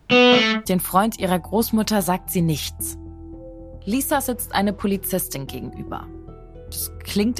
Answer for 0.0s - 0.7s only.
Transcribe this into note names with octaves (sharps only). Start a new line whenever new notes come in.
B3
A3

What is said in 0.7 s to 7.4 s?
den Freund ihrer Großmutter sagt sie nichts. Lisa sitzt eine Polizistin gegenüber. Das klingt